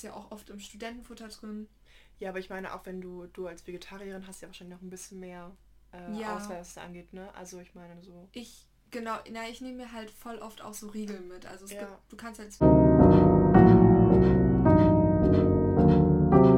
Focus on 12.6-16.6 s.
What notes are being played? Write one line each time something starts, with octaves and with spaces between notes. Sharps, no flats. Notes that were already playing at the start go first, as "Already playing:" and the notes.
Already playing: D2 C3 D#3 F#3 D#4
G1 G2 D#3 F#3
A#1 A2 F#3 F#4
C2 C3 F#3
A1 G2 F#3 D#4
F#1 F#2 D3 F#3
D#2 D3 F#3
C3 F#3 G4